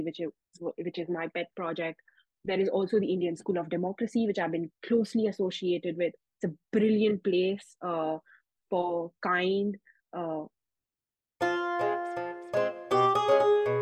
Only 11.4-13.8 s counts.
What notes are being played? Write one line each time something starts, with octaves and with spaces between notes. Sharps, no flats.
F3 F4
G#3 C4
F3
G#3 C4
B2 G4
G#4
G#3 C#4
G#4
B2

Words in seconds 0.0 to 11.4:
which is which is my pet project, there is also the Indian School of Democracy, which I've been closely associated with. It's a brilliant place uh, for kind, uh,